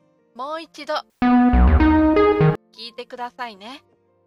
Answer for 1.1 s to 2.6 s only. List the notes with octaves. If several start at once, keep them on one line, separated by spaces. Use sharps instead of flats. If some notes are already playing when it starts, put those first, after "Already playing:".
B3
B1
D#2
D#4
G#4
D#3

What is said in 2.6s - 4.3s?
聞いてくださいね。